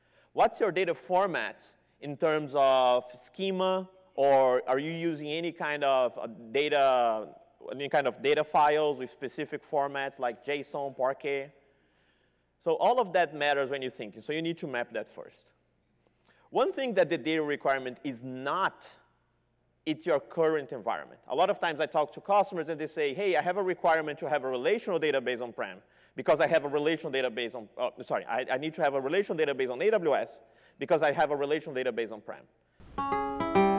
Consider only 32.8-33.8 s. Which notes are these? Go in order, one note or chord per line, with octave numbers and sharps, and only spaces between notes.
C#4
G#4
E4
G3